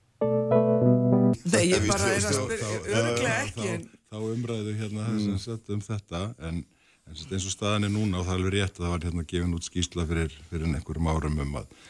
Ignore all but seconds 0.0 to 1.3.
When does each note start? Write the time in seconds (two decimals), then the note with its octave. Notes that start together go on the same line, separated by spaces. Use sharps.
0.21 B2 A3 A4 D5
0.51 B2 A3 B4 E5
0.82 B2 G3 B3
1.11 B2 G3 B3